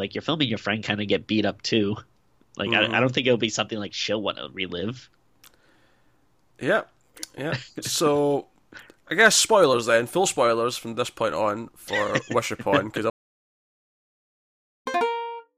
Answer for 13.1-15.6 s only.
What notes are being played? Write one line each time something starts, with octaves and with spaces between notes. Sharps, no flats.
C5
F4
A#4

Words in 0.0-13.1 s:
Like you're filming your friend kind of get beat up too. Like Mhm. I, I don't think it'll be something like she'll want to relive. Yeah, yeah. So, I guess spoilers then, full spoilers from this point on for Wish Upon because I